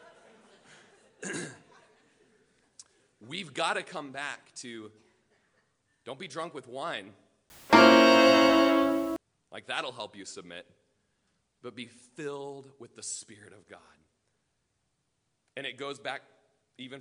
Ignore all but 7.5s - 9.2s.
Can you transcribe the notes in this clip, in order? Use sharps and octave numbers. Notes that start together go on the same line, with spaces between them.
A#3 C#4 E4 F4 A#4 C5 A#5 F#6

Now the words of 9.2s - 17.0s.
like that'll help you submit but be filled with the Spirit of God. And it goes back even